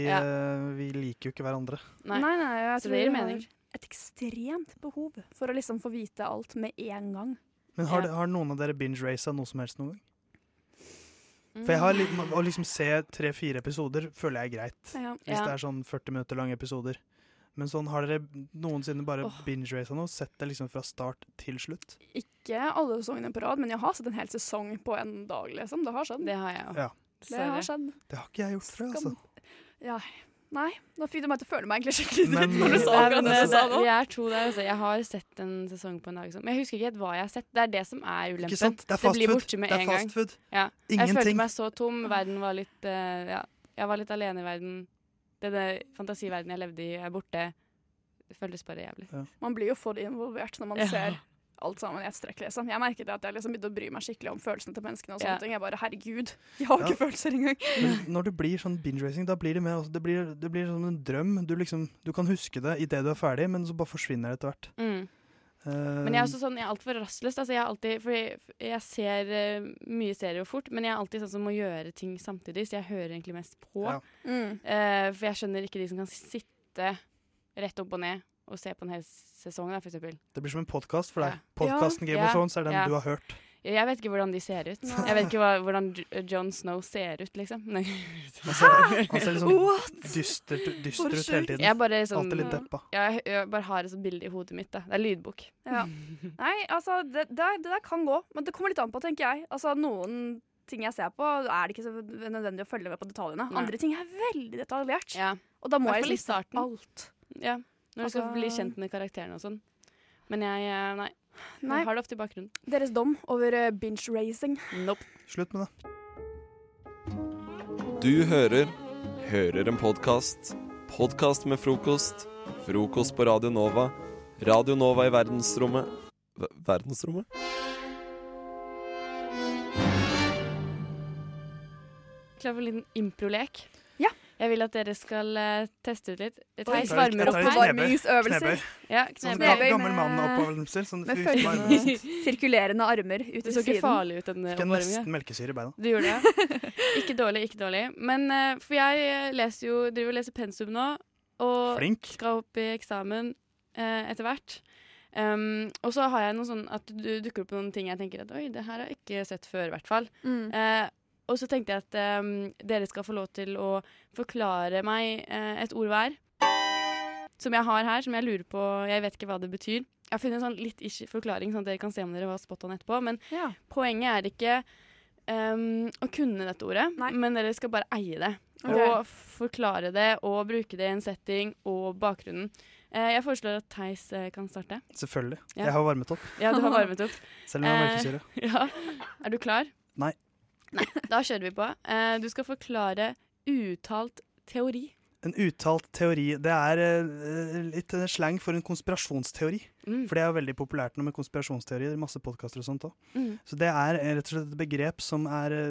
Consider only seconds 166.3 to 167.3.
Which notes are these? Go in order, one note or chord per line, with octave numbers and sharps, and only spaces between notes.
D#4 G4 C#5 G5 A5 B5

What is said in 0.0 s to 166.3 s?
Ja. uh, vi liker jo ikke hverandre. Nei. Nei, nei, jeg Så tror det gir mening. et ekstremt behov for å liksom få vite alt med en gang. Men har, Ja. det- har noen av dere binge-raca noe som helst noen gang? Mm. For jeg har litt, Å liksom se tre-fire episoder føler jeg er greit. Ja. Hvis Ja. det er sånn 40 minutter lange episoder. Men sånn, har dere noensinne bare oh. binge-raca noe? Sett det liksom fra start til slutt? Ikke alle sesongene på rad, men jeg har sett en hel sesong på en dag, liksom. Det har skjedd. Det har jeg òg. Ja. Det har skjedd. Det har ikke jeg gjort før, altså. Ja. Nei, nå fikk du meg til å føle meg egentlig skikkelig dritt når du sa akkurat det det, du sa det, nå. vi er to der. Altså. Jeg har sett en sesong på en dag. Liksom. Men jeg husker ikke helt hva jeg har sett. Det er det som er ulempen. Ikke sant? Det er fast food. borte med Det er en gang. fast food. Ja. Jeg følte meg så tom. Verden var litt uh, Ja, jeg var litt alene i verden. Denne fantasiverdenen jeg levde i, er borte. Det føltes bare jævlig. Man blir jo for involvert når man Ja. ser alt sammen i ett strekk. Liksom. Jeg merket at jeg liksom begynte å bry meg skikkelig om følelsene til menneskene. og sånne Ja. ting. Jeg bare, herregud, jeg har Ja. ikke følelser engang. Men når det blir sånn binge-racing, da blir det mer altså, det, blir, det blir som en drøm. Du, liksom, du kan huske det idet du er ferdig, men så bare forsvinner det etter hvert. Mm. Men jeg er også sånn, jeg er altfor rastløs. Altså, jeg, er alltid, fordi jeg ser uh, mye serier fort, men jeg er alltid sånn som må gjøre ting samtidig, så jeg hører egentlig mest på. Ja. Mm. Uh, for jeg skjønner ikke de som kan sitte rett opp og ned og se på en hel sesong, da, for eksempel. Det blir som en podkast for deg. Ja. Podkasten Game Ja. of Thrones er den Ja. du har hørt. Jeg vet ikke hvordan de ser ut. Jeg vet ikke hva, hvordan John Jon Snow ser ut, liksom. Nei. Han ser, han ser litt sånn What? dystert, dyster ut hele tiden. Jeg bare liksom, Alltid litt deppa. jeg, jeg bare har et sånt bilde i hodet mitt. Da. Det er lydbok. Ja. Nei, altså, det, det, det der kan gå, men det kommer litt an på, tenker jeg. Altså, noen ting jeg ser på, er det ikke så nødvendig å følge med på detaljene. Nei. Andre ting er veldig detaljert. Ja. Og da må jeg i liksom starten. alt. ja. Når du skal Altså- bli kjent med karakterene og sånn. Men jeg eh, Nei. Nei. Jeg har det ofte i bakgrunnen. Deres dom over eh, binge-racing. Nope. Slutt med det. Du hører Hører en podkast. Podkast med frokost. Frokost på Radio Nova. Radio Nova i verdensrommet Ver- Verdensrommet? Klar for en liten improlek? Jeg vil at dere skal eh, teste ut litt. Theis varmer opp. Oppvarmingsøvelser. Ja, Sånn gammel med- mann-oppøvelser. Sånn Med følgende sirkulerende armer ut Det så ikke farlig ut, den Fikk jeg nesten melkesyre i beina. Du gjorde det? Ikke dårlig, ikke dårlig. Men eh, for jeg eh, leser jo, driver og leser pensum nå, og Flink. skal opp i eksamen eh, etter hvert. Um, og så har jeg noe sånn at du dukker opp noen ting jeg tenker at oi, det her har jeg ikke sett før, i hvert fall. Mm. Eh, og så tenkte jeg at um, dere skal få lov til å forklare meg uh, et ord hver